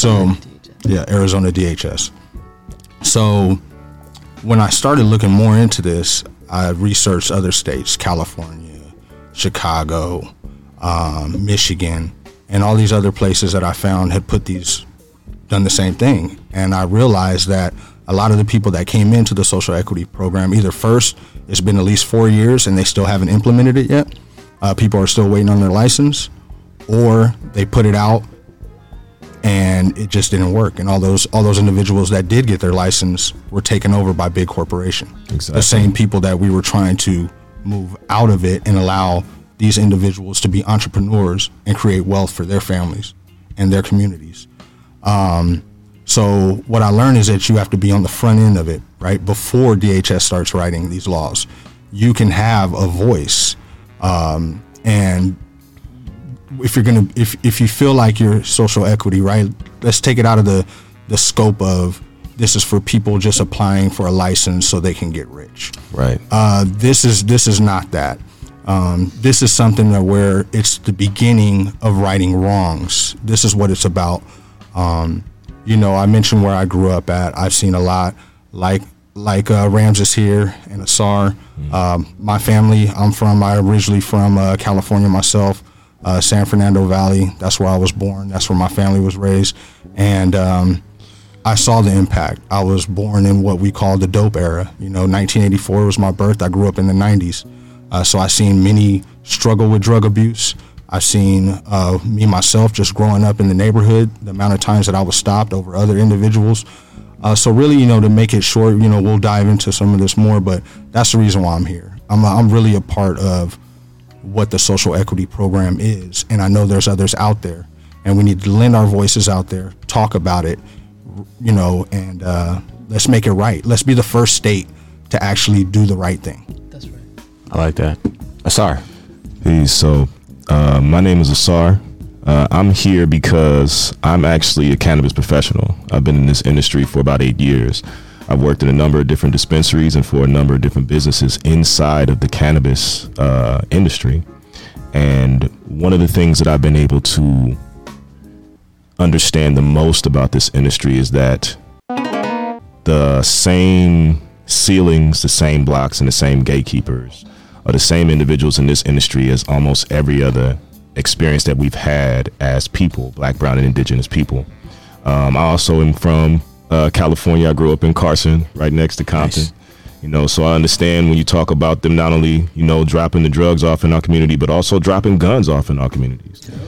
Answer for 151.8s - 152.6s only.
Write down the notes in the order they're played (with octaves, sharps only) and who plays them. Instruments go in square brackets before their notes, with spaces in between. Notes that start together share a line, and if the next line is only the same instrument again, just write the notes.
[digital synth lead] B3
[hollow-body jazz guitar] C#4
D#4
[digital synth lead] G#3 [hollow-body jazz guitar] A#3 C#4
[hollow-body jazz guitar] B3 D#4
[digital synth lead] A#3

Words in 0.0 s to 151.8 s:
So, yeah, Arizona DHS. So, when I started looking more into this, I researched other states, California, Chicago, um, Michigan, and all these other places that I found had put these, done the same thing. And I realized that a lot of the people that came into the social equity program, either first, it's been at least four years and they still haven't implemented it yet, uh, people are still waiting on their license, or they put it out and it just didn't work. And all those all those individuals that did get their license were taken over by big corporation. Exactly. The same people that we were trying to move out of it and allow these individuals to be entrepreneurs and create wealth for their families and their communities. Um, so what I learned is that you have to be on the front end of it, right? Before DHS starts writing these laws, you can have a voice um, and if you're gonna if if you feel like you're social equity, right? Let's take it out of the the scope of this is for people just applying for a license so they can get rich. Right. Uh, this is this is not that. Um, this is something that where it's the beginning of righting wrongs. This is what it's about. Um, you know, I mentioned where I grew up at. I've seen a lot, like like uh, Ramses here and Asar. Um, my family, I'm from. I originally from uh, California myself, uh, San Fernando Valley. That's where I was born. That's where my family was raised, and um, I saw the impact. I was born in what we call the dope era. You know, 1984 was my birth. I grew up in the 90s, uh, so I seen many struggle with drug abuse. I've seen uh, me myself just growing up in the neighborhood, the amount of times that I was stopped over other individuals. Uh, so really, you know, to make it short, you know, we'll dive into some of this more, but that's the reason why I'm here. I'm, I'm really a part of what the social equity program is, and I know there's others out there, and we need to lend our voices out there, talk about it, you know, and uh, let's make it right. Let's be the first state to actually do the right thing. That's right. I like that. Asar. Hey, so uh, my name is Asar. Uh, I'm here because I'm actually a cannabis professional. I've been in this industry for about eight years. I've worked in a number of different dispensaries and for a number of different businesses inside of the cannabis uh, industry. And one of the things that I've been able to understand the most about this industry is that